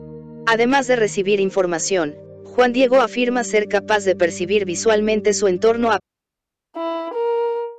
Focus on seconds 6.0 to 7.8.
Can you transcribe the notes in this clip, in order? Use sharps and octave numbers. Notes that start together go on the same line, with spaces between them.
E4
A#4